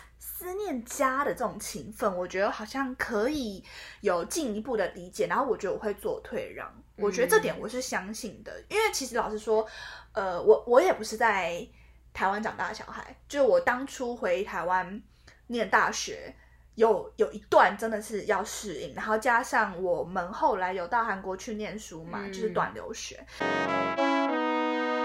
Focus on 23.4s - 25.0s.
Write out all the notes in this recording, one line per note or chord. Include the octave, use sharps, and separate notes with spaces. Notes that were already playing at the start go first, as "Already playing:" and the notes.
Already playing: F#2 C#3 E3 G#3 B3 D#4
C#4 E4
C#4 E4
B3 D#4